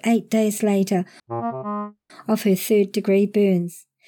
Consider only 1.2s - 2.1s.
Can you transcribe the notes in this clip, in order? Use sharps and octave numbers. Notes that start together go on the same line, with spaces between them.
A#2
A#3
C3
G#3